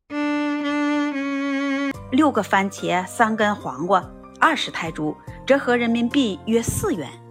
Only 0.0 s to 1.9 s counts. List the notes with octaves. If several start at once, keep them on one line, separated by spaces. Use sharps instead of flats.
D4
D4
C#4